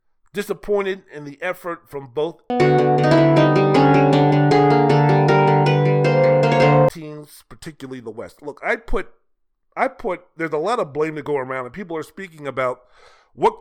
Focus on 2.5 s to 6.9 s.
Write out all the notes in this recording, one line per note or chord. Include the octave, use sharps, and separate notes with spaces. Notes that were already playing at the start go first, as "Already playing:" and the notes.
Already playing: B3
D3 F#4
D3
D3
D#4
E4
D3
G3 D#4
G3
D3 C#4
G3
D3 D4
D3
D3 G#4
A#3
D3 A4
G3
G3 A#4
D3
D3 B4
G3
A#3 C5
D3
A#3 C5
C#5
D3 C5